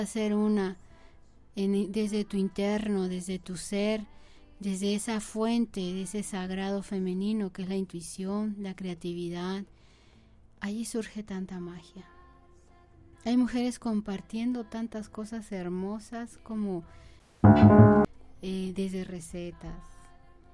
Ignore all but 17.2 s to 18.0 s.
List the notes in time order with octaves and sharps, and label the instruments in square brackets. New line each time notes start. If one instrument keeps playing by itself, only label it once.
[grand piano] D2 [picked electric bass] G#2
[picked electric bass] G#2
[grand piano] G#3
[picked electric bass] A2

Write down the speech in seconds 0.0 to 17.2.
hacer una desde tu interno, desde tu ser, desde esa fuente, de ese sagrado femenino que es la intuición, la creatividad, allí surge tanta magia. Hay mujeres compartiendo tantas cosas hermosas como